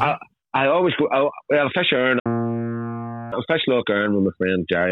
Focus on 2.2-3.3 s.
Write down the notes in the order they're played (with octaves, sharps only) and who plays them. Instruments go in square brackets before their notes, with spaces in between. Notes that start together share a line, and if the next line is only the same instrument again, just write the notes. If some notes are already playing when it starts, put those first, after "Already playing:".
[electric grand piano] A#2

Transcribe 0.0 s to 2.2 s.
I, I always go. I, well, I fish Erne.